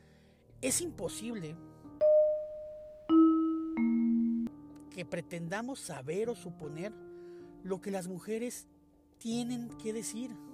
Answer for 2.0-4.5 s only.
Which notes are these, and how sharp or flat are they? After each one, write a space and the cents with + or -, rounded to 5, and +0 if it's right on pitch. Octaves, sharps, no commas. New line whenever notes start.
D#5 -35
E4 -40
A#3 -5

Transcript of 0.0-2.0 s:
Es imposible